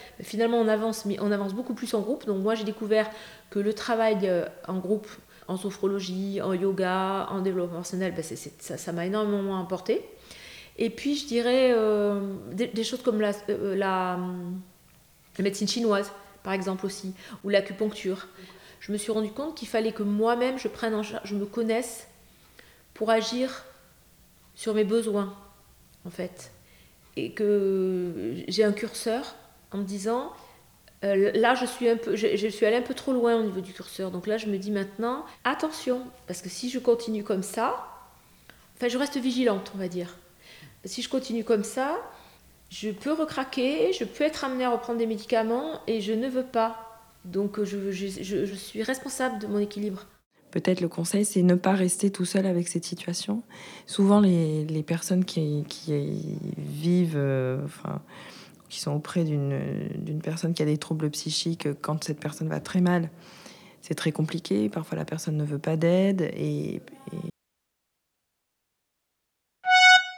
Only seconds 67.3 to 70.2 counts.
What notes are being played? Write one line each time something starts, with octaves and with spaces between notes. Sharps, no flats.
F#5